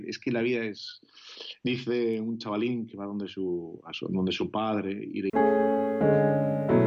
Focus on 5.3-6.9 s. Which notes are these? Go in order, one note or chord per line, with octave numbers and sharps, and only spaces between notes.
A3 C#4 G#4
D3 G#3 C#4
B2 F#3 A3 E4